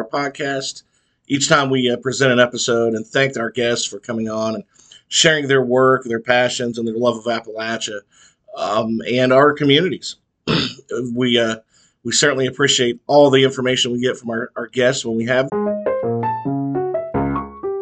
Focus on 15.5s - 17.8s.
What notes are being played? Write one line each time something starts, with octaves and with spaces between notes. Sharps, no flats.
G#3
D#5
C5
A#2
A5
C#3
F#4
E5
C#2
C#6
G4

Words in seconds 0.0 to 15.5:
podcast each time we uh, present an episode and thank our guests for coming on and sharing their work, their passions, and their love of Appalachia um, and our communities. we uh, we certainly appreciate all the information we get from our, our guests when we have